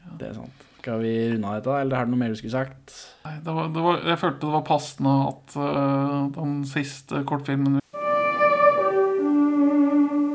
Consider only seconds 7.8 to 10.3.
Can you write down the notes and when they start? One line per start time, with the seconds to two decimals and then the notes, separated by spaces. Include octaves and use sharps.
7.98 D5
8.81 G4
9.22 D4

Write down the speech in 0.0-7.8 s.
Ja. Det er sant. Skal vi runde av dette, da, eller har du noe mer du skulle sagt? Nei, det var, det var, jeg følte det var passende at uh, den siste kortfilmen